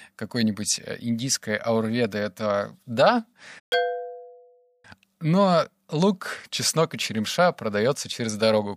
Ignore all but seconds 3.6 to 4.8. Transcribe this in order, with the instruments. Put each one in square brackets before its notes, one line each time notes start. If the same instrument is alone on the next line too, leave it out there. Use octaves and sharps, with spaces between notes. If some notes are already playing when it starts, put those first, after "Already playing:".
[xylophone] B4 F5 G6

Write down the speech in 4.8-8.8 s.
но лук, чеснок и черемша продается через дорогу.